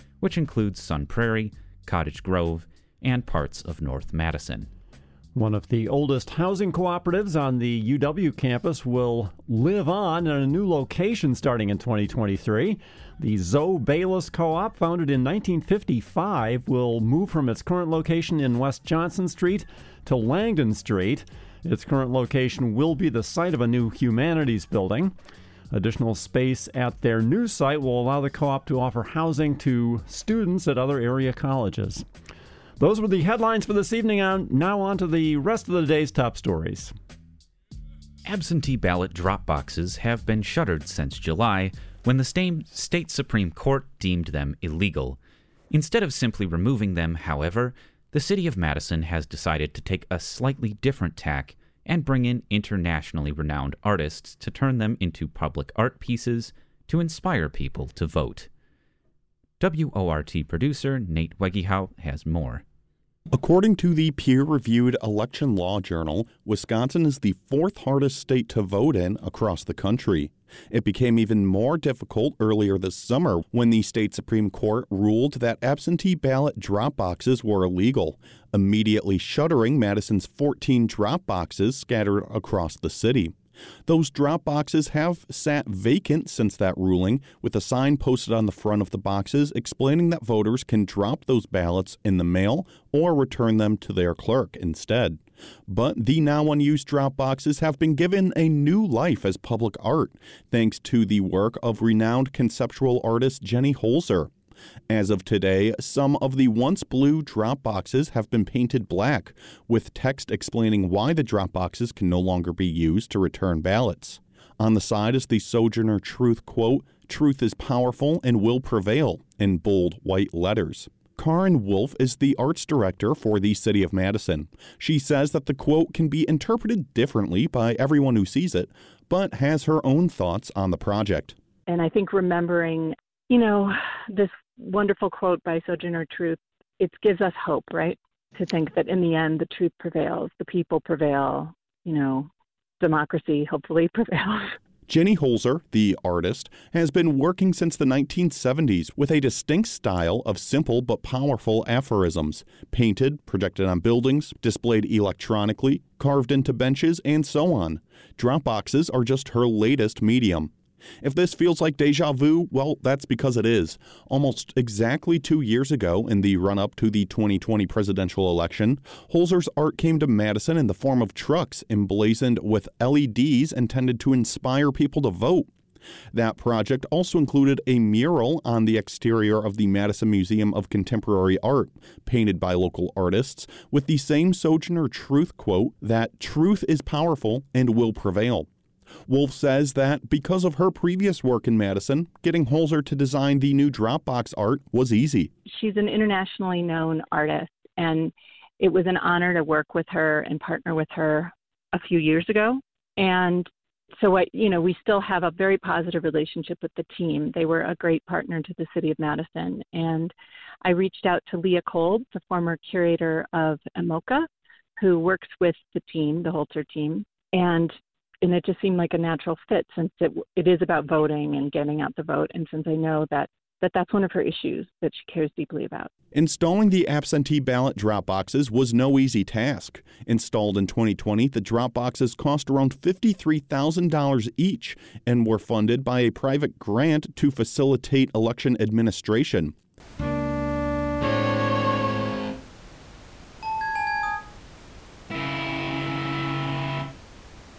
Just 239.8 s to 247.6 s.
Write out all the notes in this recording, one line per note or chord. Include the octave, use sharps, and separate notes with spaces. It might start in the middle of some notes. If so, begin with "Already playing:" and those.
C#2 A#3 D4
A2 G#3 C4 C#5
A5
G#6
G#5
G#6
D#6
C#3 E4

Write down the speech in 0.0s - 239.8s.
which includes Sun Prairie, Cottage Grove, and parts of North Madison. One of the oldest housing cooperatives on the UW campus will live on in a new location starting in 2023. The Zoe Bayliss Co op, founded in 1955, will move from its current location in West Johnson Street to Langdon Street. Its current location will be the site of a new humanities building. Additional space at their new site will allow the co op to offer housing to students at other area colleges. Those were the headlines for this evening. On now on to the rest of the day's top stories. Absentee ballot drop boxes have been shuttered since July when the state Supreme Court deemed them illegal. Instead of simply removing them, however, the city of Madison has decided to take a slightly different tack and bring in internationally renowned artists to turn them into public art pieces to inspire people to vote. WORT producer Nate Wegehout has more. According to the peer reviewed Election Law Journal, Wisconsin is the fourth hardest state to vote in across the country. It became even more difficult earlier this summer when the state Supreme Court ruled that absentee ballot drop boxes were illegal, immediately shuttering Madison's 14 drop boxes scattered across the city. Those drop boxes have sat vacant since that ruling, with a sign posted on the front of the boxes explaining that voters can drop those ballots in the mail or return them to their clerk instead. But the now unused drop boxes have been given a new life as public art, thanks to the work of renowned conceptual artist Jenny Holzer. As of today, some of the once blue drop boxes have been painted black, with text explaining why the drop boxes can no longer be used to return ballots. On the side is the Sojourner Truth quote, Truth is powerful and will prevail, in bold white letters. Karen Wolf is the arts director for the City of Madison. She says that the quote can be interpreted differently by everyone who sees it, but has her own thoughts on the project. And I think remembering, you know, this wonderful quote by Sojourner Truth. It gives us hope, right? to think that in the end the truth prevails, the people prevail, you know, democracy hopefully prevails. Jenny Holzer, the artist, has been working since the 1970s with a distinct style of simple but powerful aphorisms, painted, projected on buildings, displayed electronically, carved into benches, and so on. Dropboxes are just her latest medium. If this feels like deja vu, well, that's because it is. Almost exactly two years ago, in the run up to the 2020 presidential election, Holzer's art came to Madison in the form of trucks emblazoned with LEDs intended to inspire people to vote. That project also included a mural on the exterior of the Madison Museum of Contemporary Art, painted by local artists, with the same Sojourner Truth quote that truth is powerful and will prevail. Wolf says that because of her previous work in Madison, getting Holzer to design the new Dropbox art was easy. She's an internationally known artist, and it was an honor to work with her and partner with her a few years ago. And so, I, you know, we still have a very positive relationship with the team. They were a great partner to the city of Madison. And I reached out to Leah Kolb, the former curator of MoCA, who works with the team, the Holzer team, and and it just seemed like a natural fit since it it is about voting and getting out the vote, and since I know that that that's one of her issues that she cares deeply about. Installing the absentee ballot drop boxes was no easy task. Installed in 2020, the drop boxes cost around $53,000 each and were funded by a private grant to facilitate election administration.